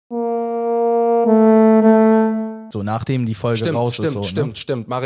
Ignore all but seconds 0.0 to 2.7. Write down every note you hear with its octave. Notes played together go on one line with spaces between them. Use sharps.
A#3
A3
A3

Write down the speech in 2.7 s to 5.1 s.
so nachdem die Folge stimmt, raus stimmt, ist. So, stimmt, ne? stimmt. Mache